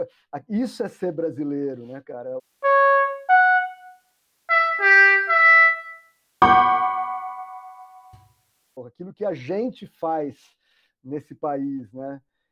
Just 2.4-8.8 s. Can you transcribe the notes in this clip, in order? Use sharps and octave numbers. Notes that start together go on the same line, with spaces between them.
C#5
F#5
E5
G4
E5
F#5 B5 C#6 D6 G6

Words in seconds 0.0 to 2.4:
a, isso é ser brasileiro, né, cara?